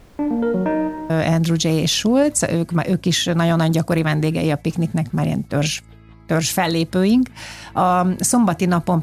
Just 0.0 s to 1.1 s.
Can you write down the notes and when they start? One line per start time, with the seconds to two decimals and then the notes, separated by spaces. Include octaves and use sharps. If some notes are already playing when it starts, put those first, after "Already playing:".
0.19 D4
0.31 A#3
0.42 A#4
0.54 F#3
0.66 D#4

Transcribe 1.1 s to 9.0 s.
Andrew J. és Schulz, ők, ők is nagyon nagy gyakori vendégei a pikniknek, már ilyen törzs törzs fellépőink. A szombati napon